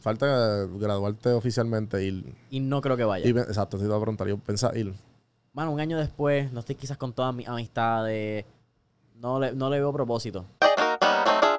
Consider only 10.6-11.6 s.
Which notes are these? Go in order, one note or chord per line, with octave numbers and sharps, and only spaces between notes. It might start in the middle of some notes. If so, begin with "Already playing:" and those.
G#4 D5 D#5 G5
A#3 D4 D#4 F#4 A#4
G3 A#3 B3 C#4 D#4
F#3 A3 C4 D4 D#4
D4 F4 G#4 E5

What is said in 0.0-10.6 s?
Falta graduarte oficialmente y, Y no creo que vaya. y exacto, te iba a preguntar, yo pensaba ir. Mano, un año después, no estoy quizás con todas mis amistades, no le, no le veo propósito.